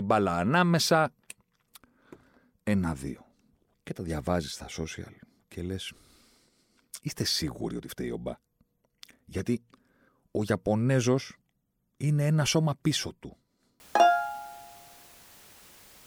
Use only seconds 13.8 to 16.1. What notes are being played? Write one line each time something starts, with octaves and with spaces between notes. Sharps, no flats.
F5 G#5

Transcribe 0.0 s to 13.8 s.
η μπάλα ανάμεσα. Ένα-δύο. Και τα διαβάζεις στα social και λες, είστε σίγουροι ότι φταίει ο Μπα. Γιατί ο Ιαπωνέζος είναι ένα σώμα πίσω του